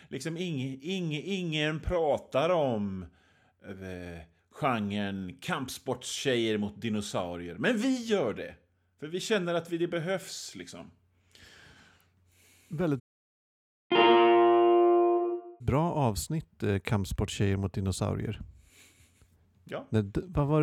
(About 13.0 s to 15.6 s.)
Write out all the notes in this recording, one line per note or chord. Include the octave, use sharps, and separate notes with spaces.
F4 A#4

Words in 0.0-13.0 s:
liksom ing, ing, ingen pratar om. Eh, genren kampsportstjejer mot dinosaurier. Men vi gör det. För vi känner att vi, det behövs liksom. Väldigt